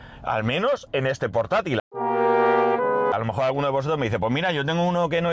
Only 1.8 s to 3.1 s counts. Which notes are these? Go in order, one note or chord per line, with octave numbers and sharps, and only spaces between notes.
B2 A#3 G4 A#4
D#2 C#3 G#3 B3 G#4 B4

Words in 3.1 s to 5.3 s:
A lo mejor alguno de vosotros me dice, pues mira, yo tengo uno que no